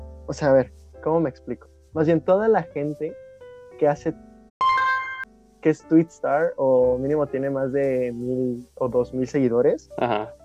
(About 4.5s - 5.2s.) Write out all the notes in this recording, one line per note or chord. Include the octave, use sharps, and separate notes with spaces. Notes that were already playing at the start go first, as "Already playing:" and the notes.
C6
C7
G6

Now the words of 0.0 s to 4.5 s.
O sea, a ver, ¿cómo me explico? Más bien, toda la gente que hace,